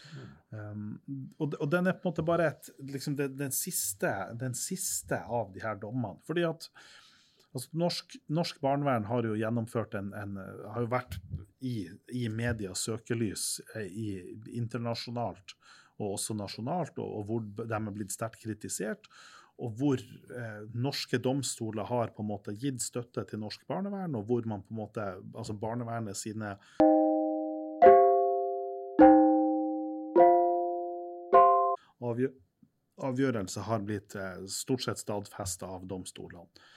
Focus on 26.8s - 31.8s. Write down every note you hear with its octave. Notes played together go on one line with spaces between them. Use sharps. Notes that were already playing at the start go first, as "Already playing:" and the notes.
Already playing: D#4 C5 D#5 G5
G4 C5 F5
D#4 C5 G5
F4 C5 F5
G4 C5 F5 C6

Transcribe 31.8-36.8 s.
avgjør, avgjørelser har blitt eh, stort sett stadfesta av domstolene.